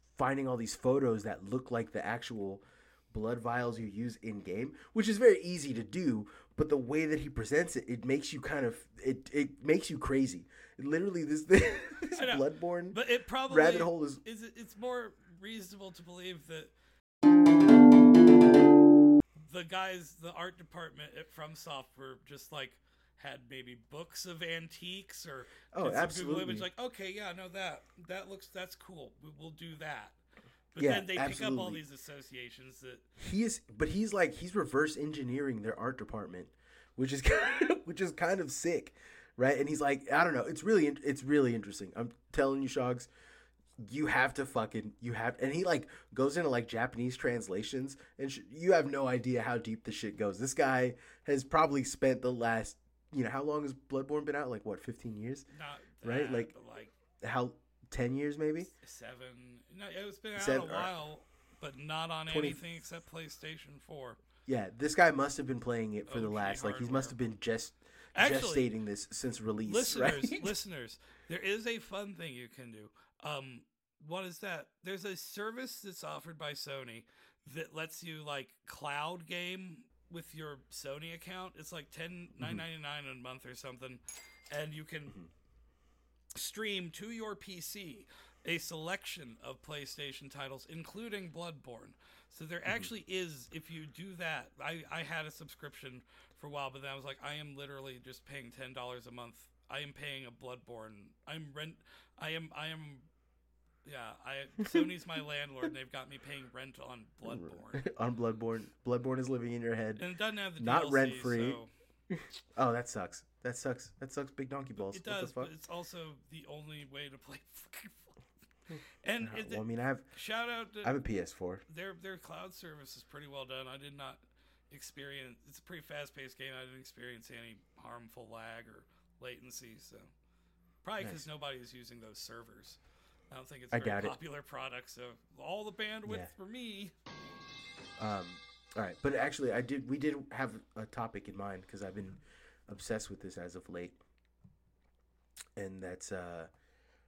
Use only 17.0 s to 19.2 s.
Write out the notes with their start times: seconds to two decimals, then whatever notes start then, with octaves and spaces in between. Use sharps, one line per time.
17.23 F3 D4
17.46 E3
17.60 C3
17.68 D3 B3
17.92 E3
18.14 E3 F4
18.27 D3
18.41 C3
18.54 D3
18.60 D4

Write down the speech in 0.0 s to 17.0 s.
finding all these photos that look like the actual blood vials you use in game which is very easy to do but the way that he presents it it makes you kind of it it makes you crazy. Literally this this bloodborne but it probably rabbit hole is, is it's more reasonable to believe that